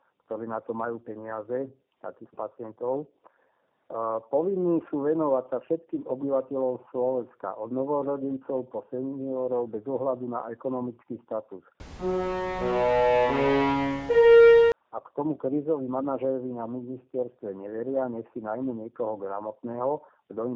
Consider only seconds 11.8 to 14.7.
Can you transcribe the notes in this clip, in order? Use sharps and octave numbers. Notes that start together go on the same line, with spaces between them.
F#3
B2
C#3
A#4